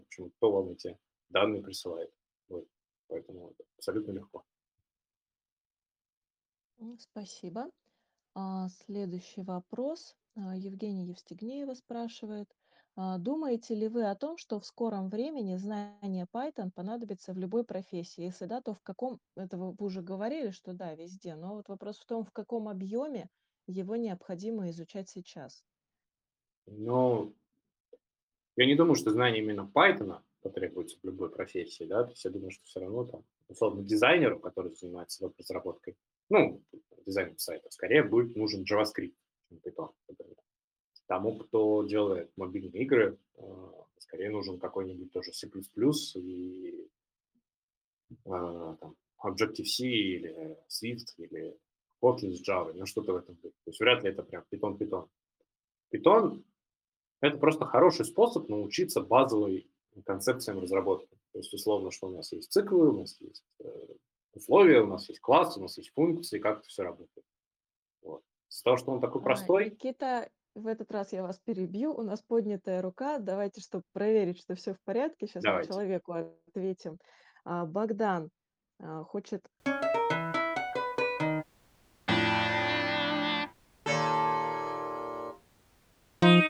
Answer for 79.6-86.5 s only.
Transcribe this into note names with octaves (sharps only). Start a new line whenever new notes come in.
C#4
E5
A#4
E3
E4
F#5
B4
B4
D#3
F2 A2 D4
D#2 A#2 A4
F3 D#4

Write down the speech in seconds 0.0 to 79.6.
общем, кто вам эти данные присылает. Вот. Поэтому это абсолютно легко. Спасибо. А, Следующий вопрос. А, Евгения Евстигнеева спрашивает. а, Думаете ли вы о том, что в скором времени знание Python понадобится в любой профессии? Если да, то в каком, это вы уже говорили, что да, везде, но вот вопрос в том, в каком объеме его необходимо изучать сейчас? Но я не думаю, что знание именно Python потребуется в любой профессии, да, то есть я думаю, что все равно там, условно, дизайнеру, который занимается веб-разработкой, ну, дизайном сайта, скорее будет нужен JavaScript, чем Python, например. Тому, кто делает мобильные игры, э, скорее нужен какой-нибудь тоже C++ и э, там, Objective-C или Swift или Kotlin с Java, ну что-то в этом духе. То есть вряд ли это прям Python-Python. Python– это просто хороший способ научиться базовой концепциям разработки. То есть, условно, что у нас есть циклы, у нас есть э, условия, у нас есть класс, у нас есть функции, как это все работает. Вот. Из-за того, что он такой А, простой, Никита, в этот раз я вас перебью. У нас поднятая рука. Давайте, чтобы проверить, что все в порядке, сейчас мы давайте. человеку ответим. А, Богдан а, хочет